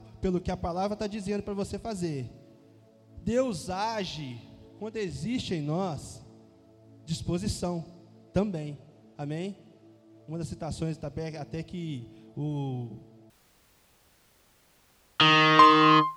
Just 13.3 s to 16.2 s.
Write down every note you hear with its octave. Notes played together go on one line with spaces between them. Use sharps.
D#3
C6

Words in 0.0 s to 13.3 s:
pelo que a palavra está dizendo para você fazer. Deus age quando existe em nós disposição também. Amém? Uma das citações até que o,